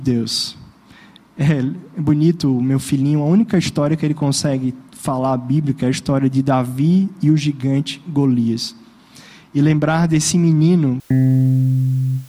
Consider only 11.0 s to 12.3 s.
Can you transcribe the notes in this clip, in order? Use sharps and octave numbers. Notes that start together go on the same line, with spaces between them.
C3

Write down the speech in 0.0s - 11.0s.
Deus. É bonito, meu filhinho, a única história que ele consegue falar bíblica é a história de Davi e o gigante Golias. E lembrar desse menino